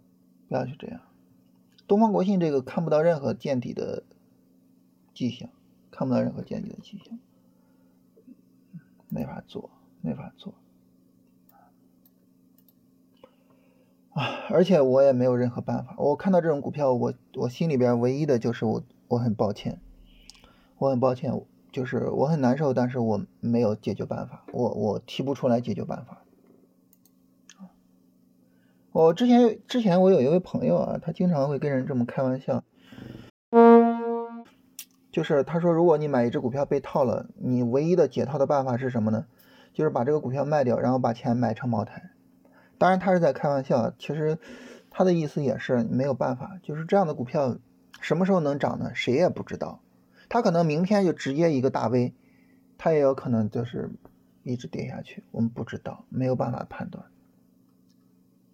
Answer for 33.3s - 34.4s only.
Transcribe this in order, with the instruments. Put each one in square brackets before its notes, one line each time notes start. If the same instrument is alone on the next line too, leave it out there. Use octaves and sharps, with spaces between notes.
[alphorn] A#3